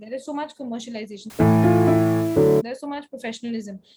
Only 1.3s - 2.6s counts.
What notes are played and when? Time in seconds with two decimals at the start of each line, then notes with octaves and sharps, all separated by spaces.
1.39 A2 E3 A3
1.63 F4
1.87 E4
2.36 D3 F#3 A3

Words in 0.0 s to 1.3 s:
There is so much commercialization.